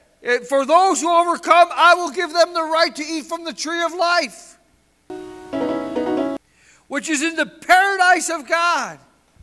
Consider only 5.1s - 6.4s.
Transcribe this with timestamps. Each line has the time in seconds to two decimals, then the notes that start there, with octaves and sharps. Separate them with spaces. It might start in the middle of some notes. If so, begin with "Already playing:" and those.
Already playing: D#4 F#4
5.53 C#4 E4
5.61 B3 D#4
5.69 C#4 E4
5.96 B3 D#4
6.06 D#4 F#4
6.17 C#4 E4